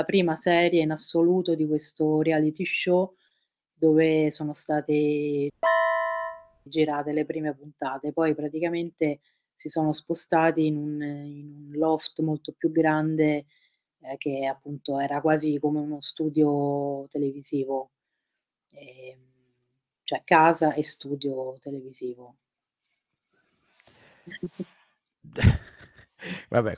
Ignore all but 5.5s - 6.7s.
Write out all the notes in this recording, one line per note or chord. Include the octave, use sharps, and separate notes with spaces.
E5 B5 C6 A6 A#6